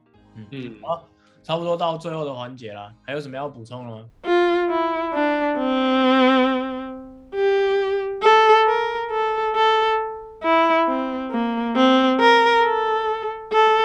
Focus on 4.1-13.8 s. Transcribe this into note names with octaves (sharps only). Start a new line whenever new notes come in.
F4
E4
D4
C4
G4
A4
A#4
A4
A4
E4
C4
A#3
C4
A#4
A4
A4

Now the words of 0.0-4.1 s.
嗯嗯，好，差不多到最后的环节啦，还有什么要补充的吗？